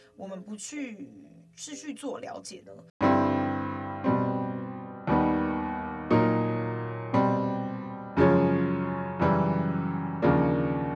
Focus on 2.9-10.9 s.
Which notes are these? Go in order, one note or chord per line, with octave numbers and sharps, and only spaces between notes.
G2 D3 G3 C4 E4
B2 G3 C4
D#2 D#3 G3 B3
A#2 F#3 A#3 D#4
B2 G3 C4
F#2 C#3 F3 G#3 C#4
F#2 C#3 E3 G3
D#2 C#3 F3 A#3 D4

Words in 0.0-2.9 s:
我们不去是去做了解呢？